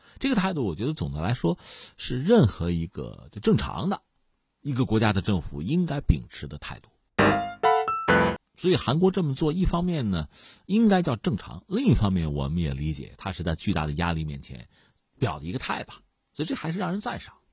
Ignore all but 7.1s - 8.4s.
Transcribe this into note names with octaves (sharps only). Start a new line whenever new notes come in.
G#1 D2 D#3 G3
F5
A4 F5 F#5 B5
E6
C2 F2 A3 B4 F#6